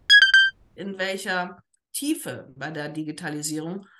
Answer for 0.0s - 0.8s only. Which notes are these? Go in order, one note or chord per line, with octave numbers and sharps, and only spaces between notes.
G#6
G6
G6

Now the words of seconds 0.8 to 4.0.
In welcher Tiefe bei der Digitalisierung?